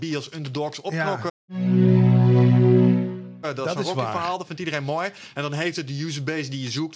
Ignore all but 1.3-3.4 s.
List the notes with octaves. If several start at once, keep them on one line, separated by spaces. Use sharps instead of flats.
B2 F#3 C#5
B4
B4